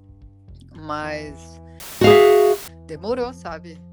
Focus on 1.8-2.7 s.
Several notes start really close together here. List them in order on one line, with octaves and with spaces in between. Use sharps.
F#4 F5 G#4 E5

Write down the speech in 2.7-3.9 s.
demorou, sabe?